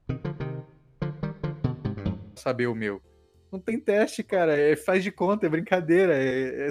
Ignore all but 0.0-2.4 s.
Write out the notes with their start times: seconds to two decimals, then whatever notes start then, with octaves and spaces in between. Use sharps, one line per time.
0.09 C3 D#3
0.25 D3 F3
0.40 C3 D#3
1.02 D3 F3
1.23 D#3 G3
1.43 D3 F3
1.64 B2 D3
1.85 G#2 C3
1.97 G2
2.05 F2 G#2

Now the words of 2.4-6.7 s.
saber o meu? Não tem teste, cara. É, faz de conta, é brincadeira. É, é